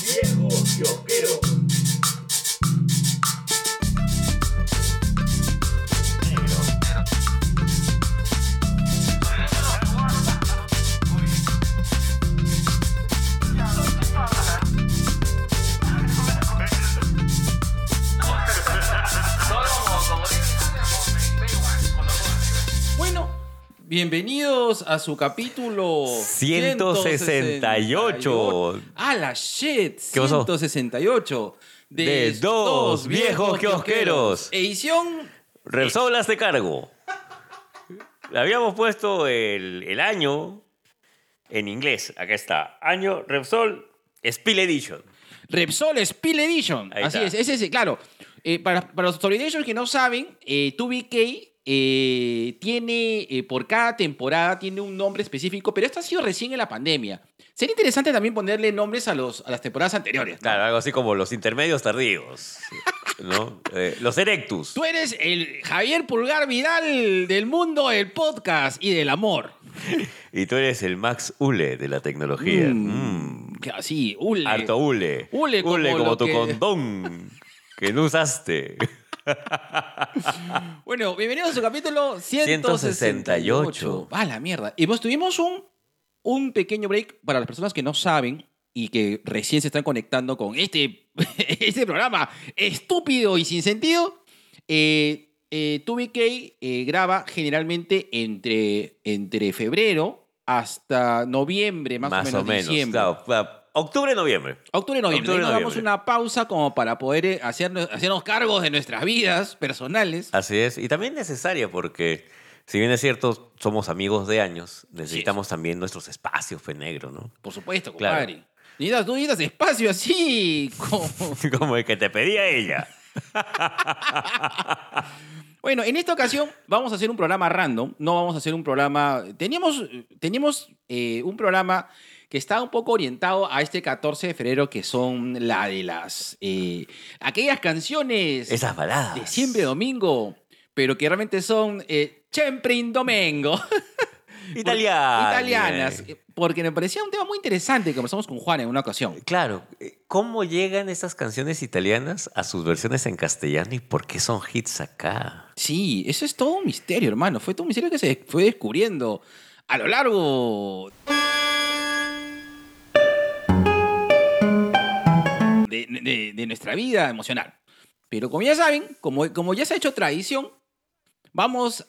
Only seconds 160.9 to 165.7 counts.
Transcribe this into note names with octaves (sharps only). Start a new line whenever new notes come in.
D4 G#6
D5
F#2
G#4
D5
G#3
G5
E3
C#5
A3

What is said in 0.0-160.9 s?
viejos kiosqueros. Bienvenidos a su capítulo 168. ¡Ah, la shit! ¿Qué pasó? 168. De dos viejos kiosqueros. Edición. Repsol hazte cargo. Le habíamos puesto el, el año en inglés. Acá está. Año Repsol Spill Edition. Repsol Spill Edition. Ahí Así está. es, ese es, claro. Eh, para, para los Solidations que no saben, eh, 2BK eh, tiene, eh, por cada temporada, tiene un nombre específico, pero esto ha sido recién en la pandemia. Sería interesante también ponerle nombres a, los, a las temporadas anteriores. ¿no? Claro, algo así como los intermedios tardíos. ¿no? Eh, los Erectus. Tú eres el Javier Pulgar Vidal del mundo del podcast y del amor. Y tú eres el Max Ule de la tecnología. Mm. Mm. Así, ule. Harto Ule. Ule como tu que- condón que no usaste. Bueno, bienvenidos a su capítulo 168. 168. Ah, la mierda. Y pues tuvimos un, un pequeño break para las personas que no saben y que recién se están conectando con este, este programa estúpido y sin sentido. Eh, eh, 2BK eh, graba generalmente entre, entre febrero hasta noviembre, más, Más o menos, diciembre. Claro, pa- octubre, noviembre. Octubre, noviembre. Octubre, nos damos noviembre. una pausa como para poder eh, hacernos, hacernos cargos de nuestras vidas personales. Así es. Y también necesaria porque, si bien es cierto, somos amigos de años, necesitamos también nuestros espacios, fe negro, ¿no? Por supuesto, Claro. compadre. Necesitas, tú necesitas espacio así. como- Como el que te pedía ella. Bueno, en esta ocasión vamos a hacer un programa random. No vamos a hacer un programa. Teníamos, teníamos eh, un programa que está un poco orientado a este 14 de febrero, que son la de las. eh, aquellas canciones Esas baladas. de siempre domingo, pero que realmente son eh, siempre in domingo. Italianas. Italianas. eh, Porque me parecía un tema muy interesante que conversamos con Juan en una ocasión. Claro, eh, ¿cómo llegan estas canciones italianas a sus versiones en castellano y por qué son hits acá? Sí, eso es todo un misterio, hermano. Fue todo un misterio que se fue descubriendo a lo largo